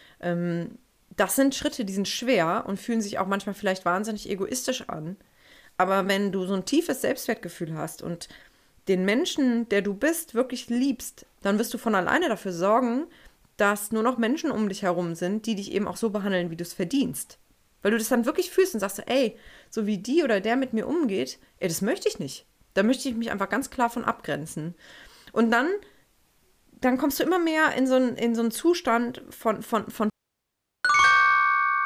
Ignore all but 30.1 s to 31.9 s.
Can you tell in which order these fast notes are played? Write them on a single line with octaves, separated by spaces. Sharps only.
F#6 D6 C#7 C#6 G6